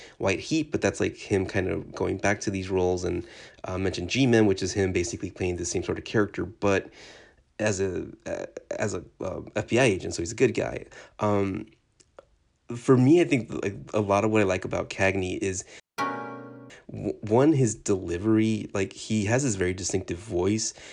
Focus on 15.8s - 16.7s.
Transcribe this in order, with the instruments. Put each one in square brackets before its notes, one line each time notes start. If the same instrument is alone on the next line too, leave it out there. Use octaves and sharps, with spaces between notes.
[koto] B2 A3 C#4 D4 G4 A#4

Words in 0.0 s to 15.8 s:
White Heat, but that's like him kind of going back to these roles, and uh, mentioned G Men, which is him basically playing the same sort of character, but as a uh, as a uh, FBI agent, so he's a good guy. Um, for me, I think like a lot of what I like about Cagney is